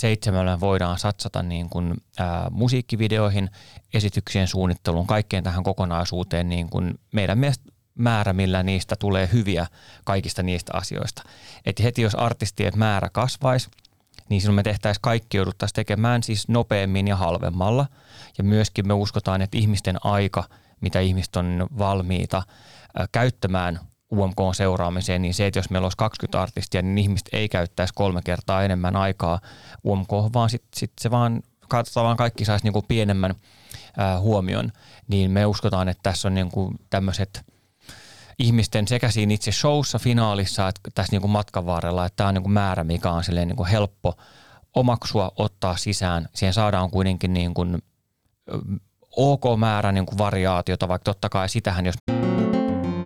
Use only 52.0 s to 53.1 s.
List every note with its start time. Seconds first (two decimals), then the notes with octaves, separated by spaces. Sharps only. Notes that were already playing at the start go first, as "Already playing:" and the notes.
52.08 A#2 C4
52.23 F#3
52.38 A3
52.53 C4
52.68 F#2
52.84 F3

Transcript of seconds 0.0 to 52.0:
seitsemällä voidaan satsata niin kuin, äh, musiikkivideoihin, esityksien suunnitteluun, kaikkeen tähän kokonaisuuteen niin kuin meidän mielestä määrä, millä niistä tulee hyviä kaikista niistä asioista. Et heti jos artistien määrä kasvaisi, niin silloin me tehtäisiin kaikki, jouduttaisiin tekemään siis nopeammin ja halvemmalla. Ja myöskin me uskotaan, että ihmisten aika, mitä ihmiset on valmiita käyttämään UMK seuraamiseen, niin se, että jos meillä olisi 20 artistia, niin ihmiset ei käyttäisi kolme kertaa enemmän aikaa UMK, vaan sitten sit se vaan, katsotaan kaikki saisi niinku pienemmän ää, huomion, niin me uskotaan, että tässä on niinku tämmöiset ihmisten sekä siinä itse showssa, finaalissa, että tässä niinku matkan varrella, että tämä on niinku määrä, mikä on niinku helppo omaksua, ottaa sisään. Siihen saadaan kuitenkin niin kuin ok määrä niin kuin variaatiota, vaikka totta kai sitähän, jos